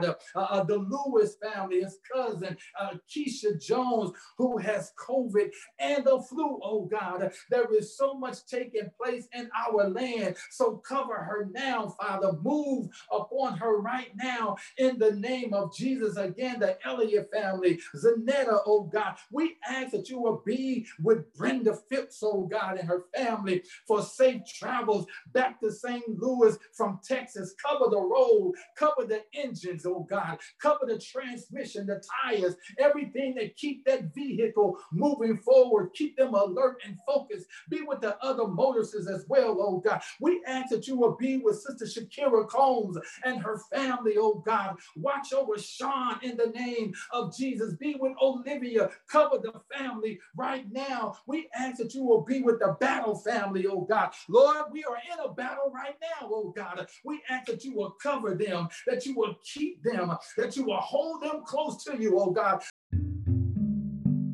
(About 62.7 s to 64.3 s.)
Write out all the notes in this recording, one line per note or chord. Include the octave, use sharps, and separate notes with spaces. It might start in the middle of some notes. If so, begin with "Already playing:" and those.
F2 A2 B3 D4
F#2 A#2 C4
D2 G3 G#3
D3 G3 B3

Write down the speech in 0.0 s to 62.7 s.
uh, uh the Lewis family, his cousin, uh, Keisha Jones Jones who has COVID and the flu, oh God. There is so much taking place in our land. So cover her now, Father. Move upon her right now in the name of Jesus. Again, the Elliott family, Zanetta, oh God. We ask that you will be with Brenda Phipps, oh God, and her family for safe travels back to St. Louis from Texas. Cover the road, cover the engines, oh God. Cover the transmission, the tires, everything that that vehicle moving forward. Keep them alert and focused. Be with the other motorists as well, oh God. We ask that you will be with Sister Shakira Combs and her family, oh God. Watch over Sean in the name of Jesus. Be with Olivia. Cover the family right now. We ask that you will be with the battle family, oh God. Lord, we are in a battle right now, oh God. We ask that you will cover them, that you will keep them, that you will hold them close to you, oh God.